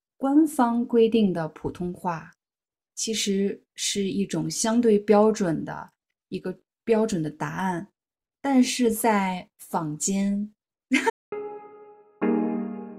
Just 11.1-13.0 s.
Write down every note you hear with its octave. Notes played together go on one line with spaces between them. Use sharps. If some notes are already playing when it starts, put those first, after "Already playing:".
G#4
G3 A#3 D#4 G#4